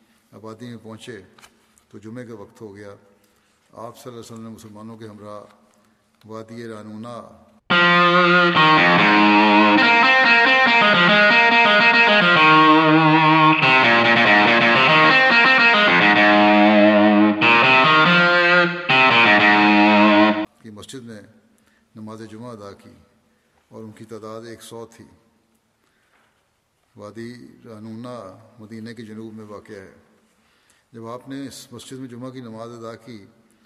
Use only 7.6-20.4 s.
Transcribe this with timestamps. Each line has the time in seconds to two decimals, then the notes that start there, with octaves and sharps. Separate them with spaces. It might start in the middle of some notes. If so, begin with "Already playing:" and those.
7.71 F3
8.56 D#3
8.77 F2
8.98 G#2
9.78 C4
9.83 A#3
10.04 C4
10.25 A#3
10.46 C4
10.67 A#3
10.82 G#3
10.94 F3
11.09 G#3
11.30 A#3
11.51 A#3
11.65 G#3
11.80 A#3
11.94 A#3
12.07 G#3
12.21 F3
12.36 D#3
13.63 C3
13.83 A#2
14.04 A#2
14.16 A#2
14.26 G#2
14.47 A#2
14.61 A#2
14.75 C3
14.89 D#3
15.04 A#3
15.10 C4
15.31 A#3
15.45 C4
15.59 A#3
15.73 G#3
15.87 F2
16.01 G#2
16.16 G#2
17.42 A#2
17.63 C3
17.84 D#3
18.06 F3
18.90 C3
19.11 A#2
19.25 G#2
19.40 G#2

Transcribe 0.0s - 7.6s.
آبادی میں پہنچے، تو جمعے کا وقت ہو گیا۔ آپ صلی اللہ علیہ وسلم نے مسلمانوں کے ہمراہ وادی رانونا